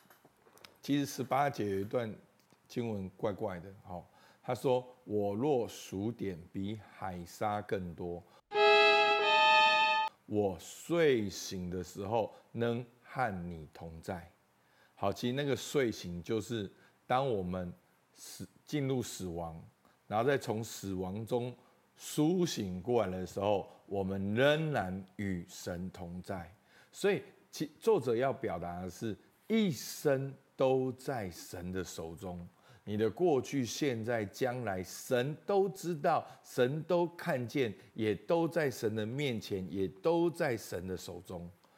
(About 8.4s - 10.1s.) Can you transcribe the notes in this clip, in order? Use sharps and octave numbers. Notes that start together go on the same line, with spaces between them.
G#4 E5
D#5 A5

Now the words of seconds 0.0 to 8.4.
其实十八节有一段经文怪怪的，好。他说：“我若数点，比海沙更多。